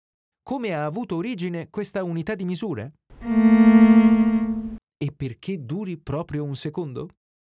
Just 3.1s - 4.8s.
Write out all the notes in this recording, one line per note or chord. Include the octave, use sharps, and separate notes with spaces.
A3 A#3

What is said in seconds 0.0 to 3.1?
Come ha avuto origine questa unità di misura?